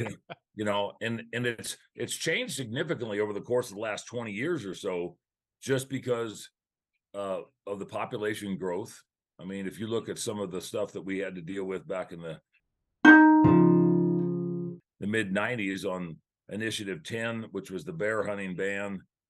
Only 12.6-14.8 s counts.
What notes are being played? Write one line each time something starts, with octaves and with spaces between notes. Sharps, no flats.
D#4
C#3 F3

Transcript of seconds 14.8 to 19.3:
the mid 90s on initiative 10 which was the bear hunting ban